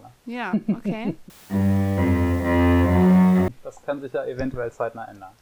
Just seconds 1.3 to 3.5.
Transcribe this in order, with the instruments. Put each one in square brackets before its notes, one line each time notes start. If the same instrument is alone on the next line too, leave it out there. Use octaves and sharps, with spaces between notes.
[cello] G2
F2
F2
F#2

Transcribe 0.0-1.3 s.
Ne? Ja, okay.